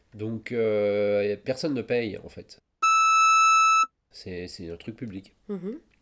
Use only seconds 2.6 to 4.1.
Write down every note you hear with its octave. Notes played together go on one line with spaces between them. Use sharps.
E6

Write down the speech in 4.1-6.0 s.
C'est un truc public. mhm.